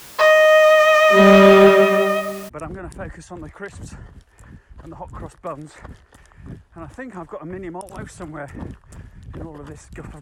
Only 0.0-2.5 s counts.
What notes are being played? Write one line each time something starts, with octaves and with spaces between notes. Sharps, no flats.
D#5
G3